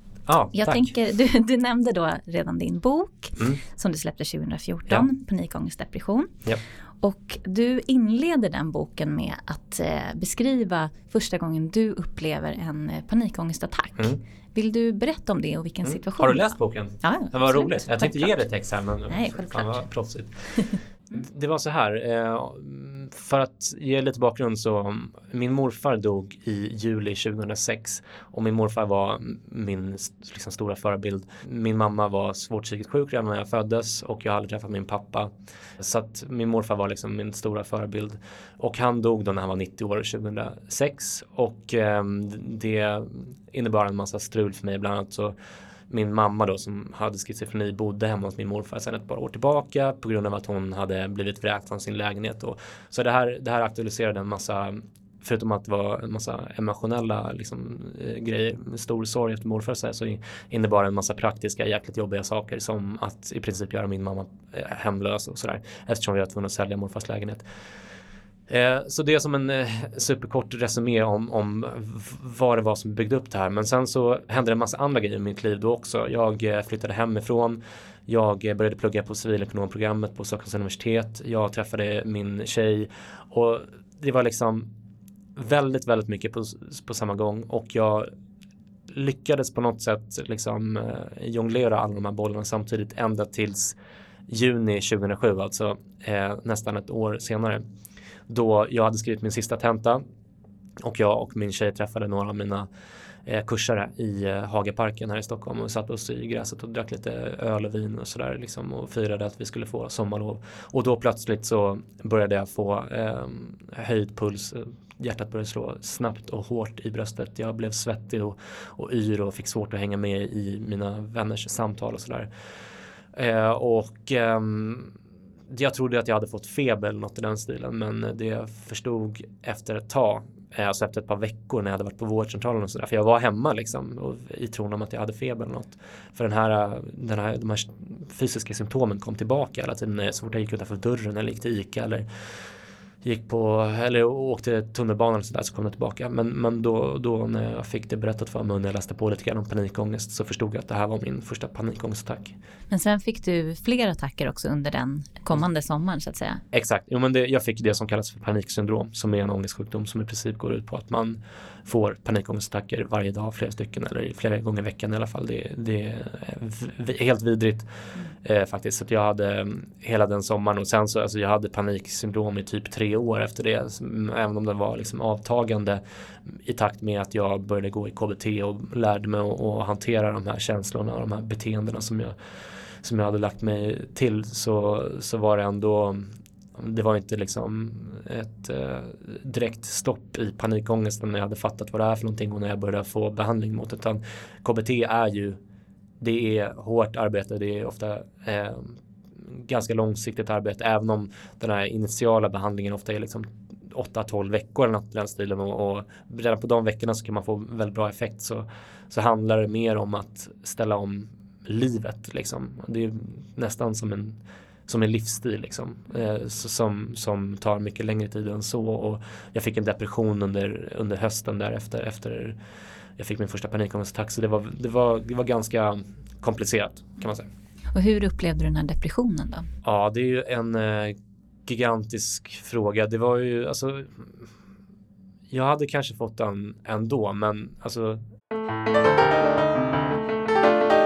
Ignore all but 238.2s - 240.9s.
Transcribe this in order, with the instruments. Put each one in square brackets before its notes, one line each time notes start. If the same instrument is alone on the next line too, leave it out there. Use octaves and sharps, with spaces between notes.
[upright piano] A3
A2
A3
D5
D2 A4 C5
D2 G4 A#4
D#4
A3 D4
D2 D#4
C3
D2
A3
A3
A3 A4
G4
A3 D4 F4
A3
D#4 G4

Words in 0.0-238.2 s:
Ah, jag tack. tänker, du, du, nämnde då redan din bok mm. som du släppte 2014, ja. Panikångest depression. Ja. Och du inleder den boken med att eh, beskriva första gången du upplever en eh, panikångestattack. Mm. Vill du berätta om det och vilken mm. situation? Har du läst boken? Ja, det var roligt. Jag tänkte ge dig text här men Nej, fan vad proffsigt. Mm. Det var så här, eh, för att ge lite bakgrund så min morfar dog i juli 2006 och min morfar var min liksom, stora förebild. Min mamma var svårt psykiskt sjuk redan när jag föddes och jag hade träffat min pappa. Så att min morfar var liksom min stora förebild. Och han dog då när han var 90 år 2006 och eh, det innebar en massa strul för mig. Bland annat så min mamma då som hade schizofreni bodde hemma hos min morfar sedan ett par år tillbaka på grund av att hon hade blivit vräkt från sin lägenhet. Och, så det här, det här aktualiserade en massa förutom att det var en massa emotionella liksom, eh, grejer, stor sorg efter morfar så, här, så innebar en massa praktiska jäkligt jobbiga saker som att i princip göra min mamma eh, hemlös och sådär eftersom vi var tvungna att sälja morfars lägenhet. Eh, så det är som en eh, superkort resumé om, om vad det var som byggde upp det här. Men sen så hände det en massa andra grejer i mitt liv då också. Jag eh, flyttade hemifrån. Jag eh, började plugga på civilekonomprogrammet på Stockholms universitet. Jag träffade min tjej och det var liksom väldigt, väldigt mycket på, på samma gång och jag lyckades på något sätt liksom eh, jonglera alla de här bollarna samtidigt ända tills juni 2007, alltså eh, nästan ett år senare. Då jag hade skrivit min sista tenta och jag och min tjej träffade några av mina eh, kursare i eh, Hagaparken här i Stockholm och satt oss i gräset och drack lite öl och vin och sådär liksom och firade att vi skulle få sommarlov. Och då plötsligt så började jag få eh, höjd puls eh, hjärtat började slå snabbt och hårt i bröstet. Jag blev svettig och, och yr och fick svårt att hänga med i mina vänners samtal och sådär. Eh, och eh, jag trodde att jag hade fått feber eller något i den stilen men det jag förstod efter ett tag eh, Alltså efter ett par veckor när jag hade varit på vårdcentralen och sådär. För jag var hemma liksom och, i tron om att jag hade feber eller något. För den här, den här, de här fysiska symptomen kom tillbaka hela tiden. Så fort jag gick utanför dörren eller gick till ICA eller gick på, eller åkte tunnelbanan och sådär så kom det tillbaka. Men, men då, då när jag fick det berättat för mig och när jag läste på lite grann om panikångest så förstod jag att det här var min första panikångestattack. Men sen fick du fler attacker också under den kommande sommaren så att säga? Exakt, jo, men det, jag fick det som kallas för paniksyndrom som är en ångestsjukdom som i princip går ut på att man får panikångestattacker varje dag, flera stycken eller flera gånger i veckan i alla fall. Det, det är helt vidrigt mm. eh, faktiskt. Så jag hade mm, hela den sommaren och sen så alltså jag hade paniksyndrom i typ tre år efter det. Även om det var liksom avtagande i takt med att jag började gå i KBT och lärde mig att hantera de här känslorna och de här beteendena som jag som jag hade lagt mig till så, så var det ändå det var inte liksom ett eh, direkt stopp i panikångesten när jag hade fattat vad det är för någonting och när jag började få behandling mot det. Utan KBT är ju, det är hårt arbete, det är ofta eh, ganska långsiktigt arbete även om den här initiala behandlingen ofta är liksom 8-12 veckor eller något i den stilen och, och redan på de veckorna så kan man få väldigt bra effekt så, så handlar det mer om att ställa om livet liksom. Det är nästan som en som en livsstil liksom, eh, som, som tar mycket längre tid än så. Och jag fick en depression under, under hösten därefter efter jag fick min första panikångestattack. Så det var, det, var, det var ganska komplicerat kan man säga. Och hur upplevde du den här depressionen då? Ja, det är ju en eh, gigantisk fråga. Det var ju alltså jag hade kanske fått den ändå, men alltså